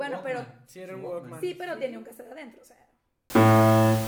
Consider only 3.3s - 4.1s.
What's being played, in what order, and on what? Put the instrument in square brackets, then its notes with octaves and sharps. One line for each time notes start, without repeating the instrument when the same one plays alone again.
[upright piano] A2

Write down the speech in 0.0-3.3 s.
Bueno, pero- Walkman. Sí, era un Su Walkman. Sí, pero tiene un cassette adentro, o sea,